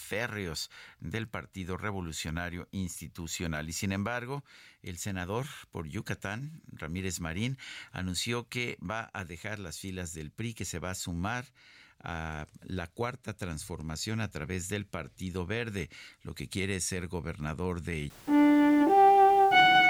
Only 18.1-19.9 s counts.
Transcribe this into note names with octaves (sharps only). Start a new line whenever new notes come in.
D4
G4
F#5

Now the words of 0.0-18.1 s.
férreos del Partido Revolucionario Institucional. Y sin embargo, el senador por Yucatán, Ramírez Marín, anunció que va a dejar las filas del PRI, que se va a sumar a la cuarta transformación a través del Partido Verde, lo que quiere ser gobernador de